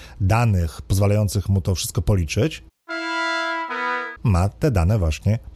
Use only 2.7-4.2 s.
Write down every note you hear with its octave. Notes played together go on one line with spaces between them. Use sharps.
E4 F5
B3 E4 A#4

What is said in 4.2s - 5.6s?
Ma te dane właśnie